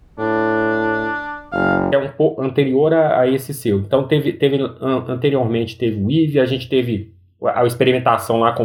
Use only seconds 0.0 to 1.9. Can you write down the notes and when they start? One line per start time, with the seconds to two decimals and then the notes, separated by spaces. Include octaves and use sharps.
0.19 A2 D4
1.52 F#1 F5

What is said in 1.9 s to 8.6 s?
é um pouco anterior a, a, esse seu. Então teve, teve anteriormente teve o Eevee, a gente teve a, experimentação lá com